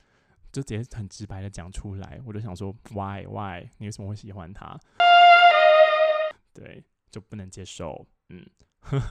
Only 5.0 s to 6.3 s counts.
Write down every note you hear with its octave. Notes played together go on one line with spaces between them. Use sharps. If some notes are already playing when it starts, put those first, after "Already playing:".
Already playing: F5
D#5